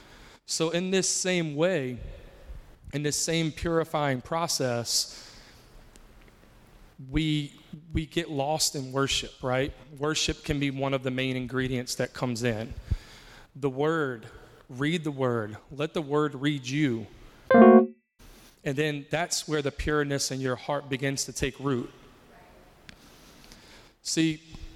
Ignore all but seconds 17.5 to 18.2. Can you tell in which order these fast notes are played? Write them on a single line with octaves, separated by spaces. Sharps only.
C5 A#3 A3 F#4